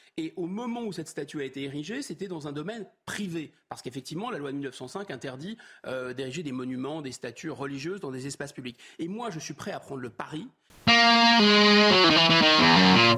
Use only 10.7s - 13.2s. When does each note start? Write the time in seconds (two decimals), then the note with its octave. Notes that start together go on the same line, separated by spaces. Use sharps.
10.88 A#3
11.40 G#3
11.91 F#3
12.04 E3
12.10 D#3
12.16 E3
12.30 E3
12.42 D#3
12.59 E2
12.76 F#2
12.93 A#2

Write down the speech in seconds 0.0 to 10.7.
Et au moment où cette statue a été érigée, c'était dans un domaine privé, parce qu'effectivement, la loi de 1905 interdit d'ériger des monuments, des statues religieuses dans des espaces publics. Et moi, je suis prêt à prendre le pari